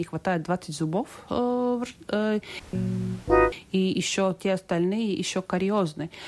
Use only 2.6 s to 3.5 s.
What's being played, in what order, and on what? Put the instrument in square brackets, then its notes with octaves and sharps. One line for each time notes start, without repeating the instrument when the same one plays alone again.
[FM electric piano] A#2 F#3
[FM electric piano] G#1 F4 F#4 [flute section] D#4 B4